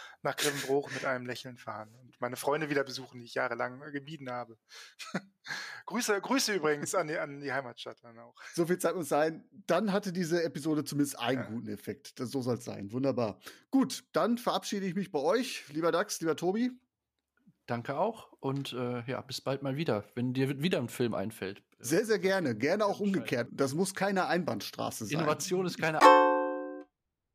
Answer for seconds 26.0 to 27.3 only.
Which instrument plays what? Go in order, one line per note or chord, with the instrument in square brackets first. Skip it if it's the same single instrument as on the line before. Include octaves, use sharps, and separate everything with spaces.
[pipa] D4 F#4 A4 C5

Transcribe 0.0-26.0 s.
nach Grevenbruch mit einem Lächeln fahren und meine Freunde wieder besuchen, die ich jahrelang äh, gemieden habe. Grüße, Grüße übrigens an die, an die Heimatstadt dann auch. So viel Zeit muss sein. Dann hatte diese Episode zumindest einen Ja. guten Effekt. Das, so soll es sein. Wunderbar. Gut, dann verabschiede ich mich bei euch, lieber Dax, lieber Tobi. Danke auch und äh, ja, bis bald mal wieder, wenn dir wieder ein Film einfällt. Sehr, sehr gerne. Gerne auch umgekehrt. Das muss keine Einbahnstraße sein. Innovation ist keine